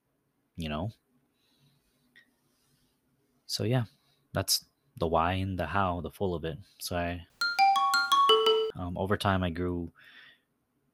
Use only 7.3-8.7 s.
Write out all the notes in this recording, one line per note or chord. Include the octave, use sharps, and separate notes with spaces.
F6
G5
C#6
F6
C#6
A4
A4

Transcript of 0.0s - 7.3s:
you know? So, yeah, that's the why and the how, the full of it. So, I,